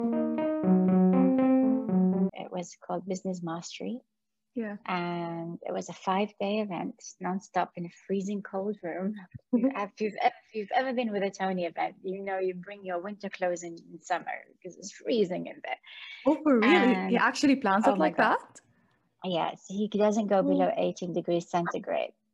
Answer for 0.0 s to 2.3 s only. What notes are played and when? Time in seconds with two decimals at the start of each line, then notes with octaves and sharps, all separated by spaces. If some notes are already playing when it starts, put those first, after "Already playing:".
Already playing: A#3
0.13 D#4
0.38 D#4
0.63 F#3
0.88 F#3
1.13 C4
1.38 C4
1.63 A3
1.88 F#3
2.13 G3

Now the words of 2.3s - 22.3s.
It was called Business Mastery. Yeah. And it was a five day event, nonstop in a freezing cold room. if, you've, if you've ever been with a Tony event, you know you bring your winter clothes in, in summer because it's freezing in there. Oh, for really? And, he actually plans oh it like God. that? Yes, he doesn't go below 18 degrees centigrade.